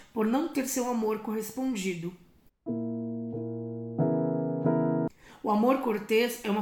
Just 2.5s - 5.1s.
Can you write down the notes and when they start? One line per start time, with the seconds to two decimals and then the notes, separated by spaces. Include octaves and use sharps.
2.66 A#2 A#3 E4
3.33 A#2 A#3 E4
3.98 C#3 E3 B3 E4 A#4
4.64 C#3 E3 B3 E4 A#4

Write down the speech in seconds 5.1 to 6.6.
O amor cortês é uma